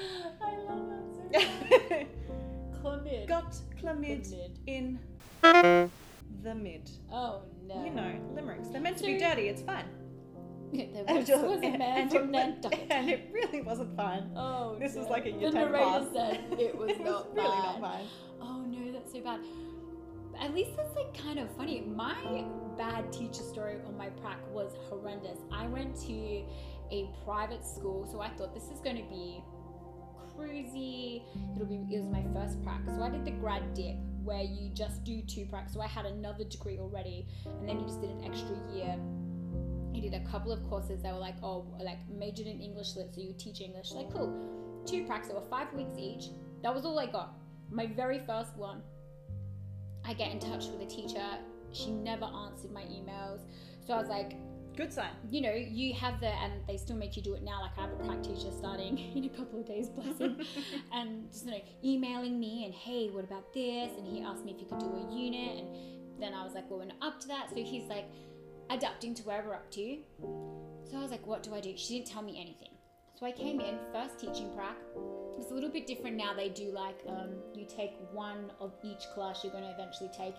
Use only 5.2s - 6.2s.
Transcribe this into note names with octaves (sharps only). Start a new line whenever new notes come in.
E4
F4
F3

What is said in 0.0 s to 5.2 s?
I love that so Chlamyd. got chlamyd The in